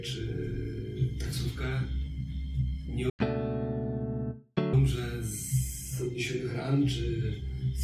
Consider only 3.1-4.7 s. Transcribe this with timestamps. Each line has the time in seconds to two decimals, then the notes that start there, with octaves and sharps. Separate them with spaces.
3.20 C#2 B2 A3 D4
4.57 D3 F#3 A3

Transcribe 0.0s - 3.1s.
czy taksówkę, nie